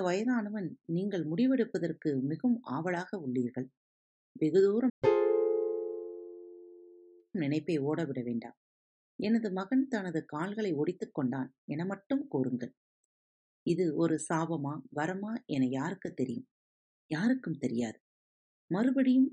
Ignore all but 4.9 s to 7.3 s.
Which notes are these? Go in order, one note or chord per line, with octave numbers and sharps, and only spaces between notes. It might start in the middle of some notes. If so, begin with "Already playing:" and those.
F4 G#4 A4 C5